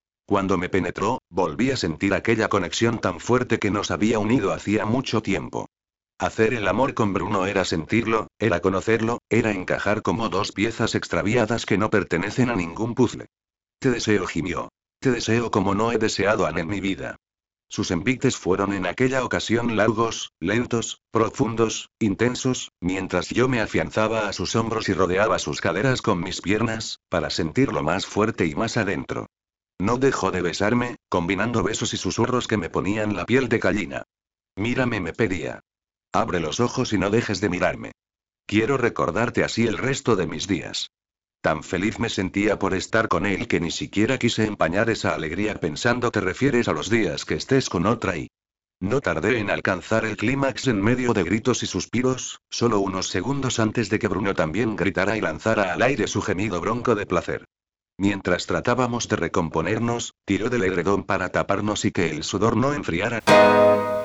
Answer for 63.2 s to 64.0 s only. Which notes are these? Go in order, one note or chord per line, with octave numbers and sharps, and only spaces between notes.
G#2 G#3 B3 D#5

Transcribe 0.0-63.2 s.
Cuando me penetró, volví a sentir aquella conexión tan fuerte que nos había unido hacía mucho tiempo. Hacer el amor con Bruno era sentirlo, era conocerlo, era encajar como dos piezas extraviadas que no pertenecen a ningún puzzle. Te deseo, gimió. Te deseo como no he deseado a en mi vida. Sus envites fueron en aquella ocasión largos, lentos, profundos, intensos, mientras yo me afianzaba a sus hombros y rodeaba sus caderas con mis piernas, para sentirlo más fuerte y más adentro. No dejó de besarme, combinando besos y susurros que me ponían la piel de gallina. Mírame, me pedía. Abre los ojos y no dejes de mirarme. Quiero recordarte así el resto de mis días. Tan feliz me sentía por estar con él que ni siquiera quise empañar esa alegría pensando te refieres a los días que estés con otra y... No tardé en alcanzar el clímax en medio de gritos y suspiros, solo unos segundos antes de que Bruno también gritara y lanzara al aire su gemido bronco de placer. Mientras tratábamos de recomponernos, tiró del edredón para taparnos y que el sudor no enfriara